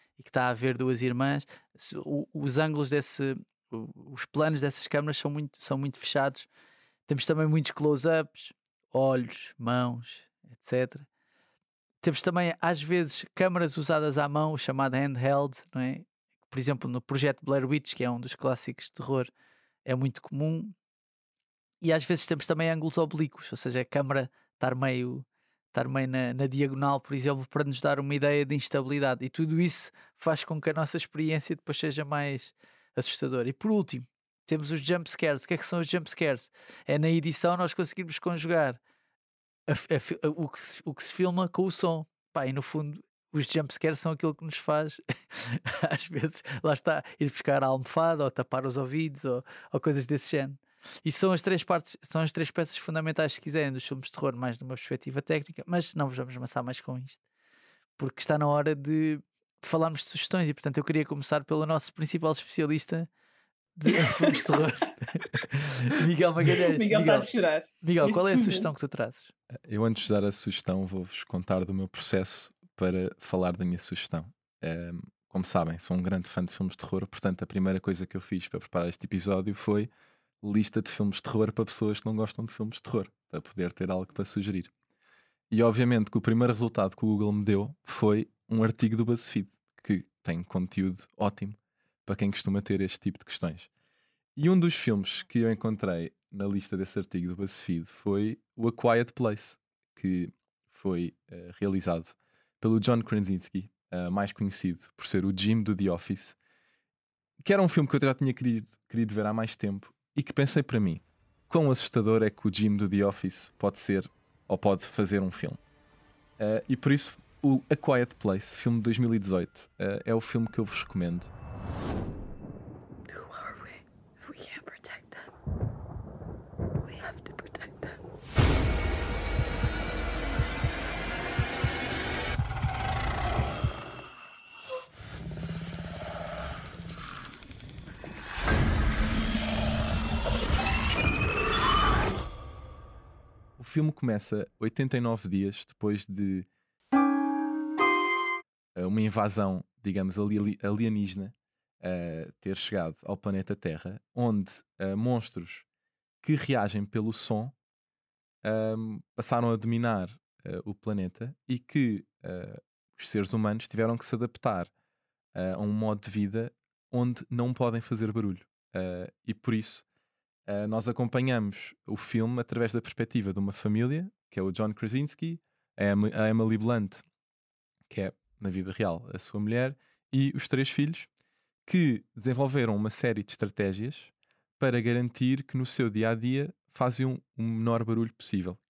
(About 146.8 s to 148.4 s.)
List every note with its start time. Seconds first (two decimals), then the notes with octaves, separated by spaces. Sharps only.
146.92 C#4 D#4 G5 G#5 D6
147.79 F4 G4 C6 D#6